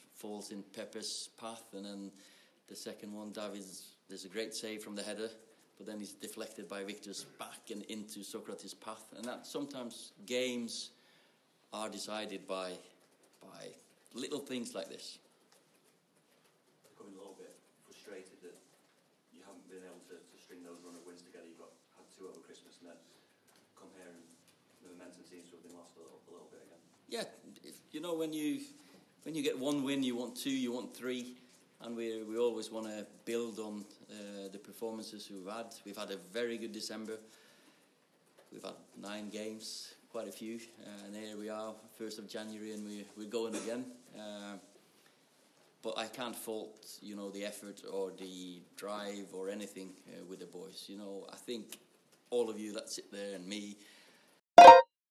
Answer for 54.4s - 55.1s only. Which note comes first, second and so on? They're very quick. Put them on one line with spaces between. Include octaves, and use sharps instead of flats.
F5 B4 C5 A#5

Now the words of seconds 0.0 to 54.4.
falls in Pepe's path, and then the second one, David's there's a great save from the header, but then he's deflected by Victor's back and into Sokratis' path, and that sometimes games are decided by by little things like this. becoming a little bit frustrated that you haven't been able to, to string those run of wins together. You've got had two over Christmas, and then comparing the momentum seems to have been lost a little, a little bit again. Yeah, if- you know when you when you get one win, you want two, you want three, and we we always want to build on uh, the performances we've had. We've had a very good December. We've had nine games, quite a few, uh, and here we are, first of January, and we we're going again. Uh, but I can't fault, you know, the effort or the drive or anything uh, with the boys. You know, I think all of you that sit there and me,